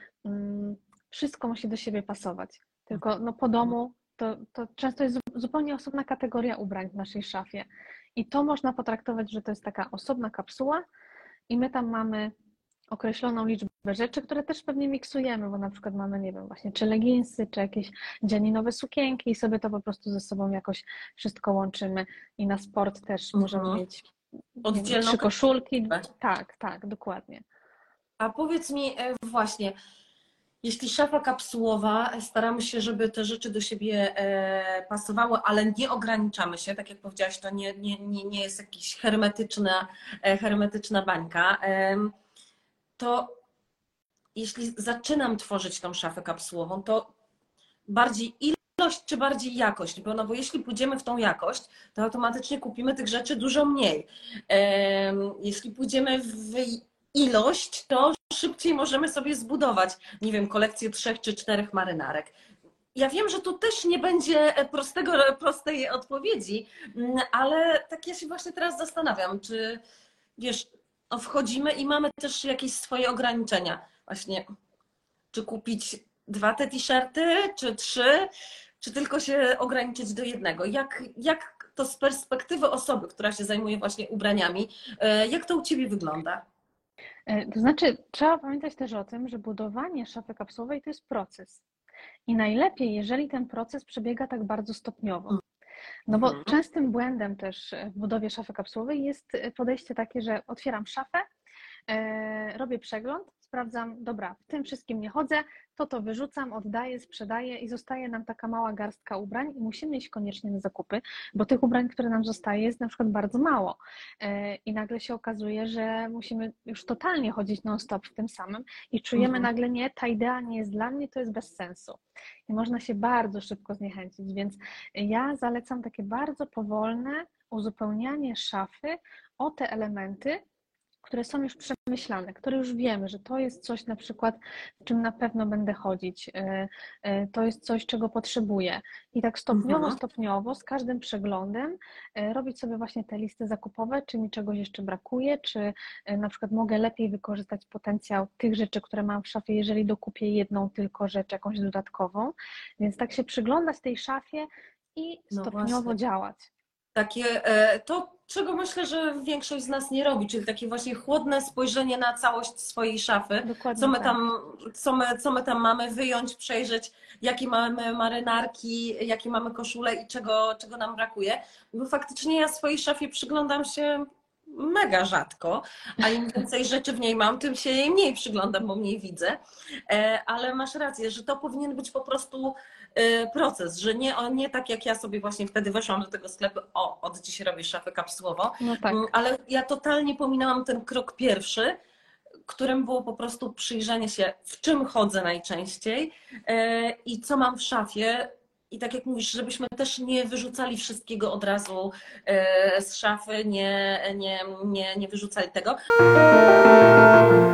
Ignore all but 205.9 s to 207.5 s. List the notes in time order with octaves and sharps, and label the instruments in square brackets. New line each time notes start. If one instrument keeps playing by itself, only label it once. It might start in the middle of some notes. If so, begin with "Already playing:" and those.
Already playing: [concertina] A#4
[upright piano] A#2
D#4
A3
G4
A3
A#2
A3
A#2
F3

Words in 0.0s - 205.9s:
mm, wszystko musi do siebie pasować, tylko no, po domu to, to często jest zu- zupełnie osobna kategoria ubrań w naszej szafie. I to można potraktować, że to jest taka osobna kapsuła i my tam mamy określoną liczbę rzeczy, które też pewnie miksujemy, bo na przykład mamy, nie wiem, właśnie czy leginsy, czy jakieś dzianinowe sukienki i sobie to po prostu ze sobą jakoś wszystko łączymy i na sport też Mhm. możemy mieć Oddzielną trzy koszulki. Tak, tak, dokładnie. A powiedz mi e, właśnie, jeśli szafa kapsułowa, staramy się, żeby te rzeczy do siebie e, pasowały, ale nie ograniczamy się, tak jak powiedziałaś, to nie, nie, nie, jest jakaś hermetyczna, e, hermetyczna bańka, to jeśli zaczynam tworzyć tą szafę kapsułową, to bardziej ilość czy bardziej jakość? Bo, no bo jeśli pójdziemy w tą jakość, to automatycznie kupimy tych rzeczy dużo mniej. Jeśli pójdziemy w ilość, to szybciej możemy sobie zbudować, nie wiem, kolekcję trzech czy czterech marynarek. Ja wiem, że tu też nie będzie prostego, prostej odpowiedzi, mm, ale tak ja się właśnie teraz zastanawiam, czy wiesz, wchodzimy i mamy też jakieś swoje ograniczenia. Właśnie, czy kupić dwa te t-shirty, czy trzy, czy tylko się ograniczyć do jednego? Jak, jak to z perspektywy osoby, która się zajmuje właśnie ubraniami, e, jak to u Ciebie wygląda? E, To znaczy, trzeba pamiętać też o tym, że budowanie szafy kapsułowej to jest proces. I najlepiej, jeżeli ten proces przebiega tak bardzo stopniowo. No bo Mhm. częstym błędem też w budowie szafy kapsułowej jest podejście takie, że otwieram szafę, e, robię przegląd, sprawdzam, dobra, w tym wszystkim nie chodzę, to to wyrzucam, oddaję, sprzedaję i zostaje nam taka mała garstka ubrań i musimy iść koniecznie na zakupy, bo tych ubrań, które nam zostaje jest na przykład bardzo mało. E, I nagle się okazuje, że musimy już totalnie chodzić non-stop w tym samym i czujemy Mhm. nagle, nie, ta idea nie jest dla mnie, to jest bez sensu. I można się bardzo szybko zniechęcić, więc ja zalecam takie bardzo powolne uzupełnianie szafy o te elementy, które są już przemyślane, które już wiemy, że to jest coś na przykład, w czym na pewno będę chodzić, e, e, to jest coś, czego potrzebuję. I tak stopniowo, Mhm. stopniowo, z każdym przeglądem e, robić sobie właśnie te listy zakupowe, czy mi czegoś jeszcze brakuje, czy na przykład mogę lepiej wykorzystać potencjał tych rzeczy, które mam w szafie, jeżeli dokupię jedną tylko rzecz, jakąś dodatkową. Więc tak się przyglądać tej szafie i No stopniowo właśnie. działać. Takie e, to, czego myślę, że większość z nas nie robi, czyli takie właśnie chłodne spojrzenie na całość swojej szafy. Dokładnie Co my tak. tam, co my, co my tam mamy, wyjąć, przejrzeć, jakie mamy marynarki, jakie mamy koszule i czego, czego nam brakuje. Bo faktycznie ja swojej szafie przyglądam się mega rzadko, a im więcej rzeczy w niej mam, tym się jej mniej przyglądam, bo mniej widzę. E, Ale masz rację, że to powinien być po prostu proces, że nie, o, nie tak jak ja sobie właśnie wtedy weszłam do tego sklepu, o, od dziś robię szafę kapsułową, No tak. Mm, Ale ja totalnie pominęłam ten krok pierwszy, którym było po prostu przyjrzenie się, w czym chodzę najczęściej e, i co mam w szafie. I tak jak mówisz, żebyśmy też nie wyrzucali wszystkiego od razu e, z szafy, nie, nie, nie, nie wyrzucali tego.